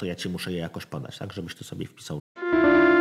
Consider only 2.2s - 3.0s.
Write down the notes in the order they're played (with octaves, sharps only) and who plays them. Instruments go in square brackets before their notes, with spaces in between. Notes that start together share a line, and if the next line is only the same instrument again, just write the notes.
[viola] F4
[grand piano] E4
D4
E4